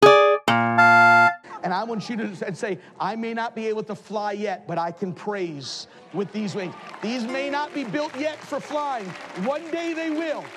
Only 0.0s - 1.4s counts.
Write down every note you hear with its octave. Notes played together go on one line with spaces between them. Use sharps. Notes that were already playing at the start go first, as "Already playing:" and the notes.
G#4 D5
A#2
F5 A5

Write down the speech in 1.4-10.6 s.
and I want you to say, I may not be able to fly yet, but I can praise with these wings. These may not be built yet for flying. One day they will.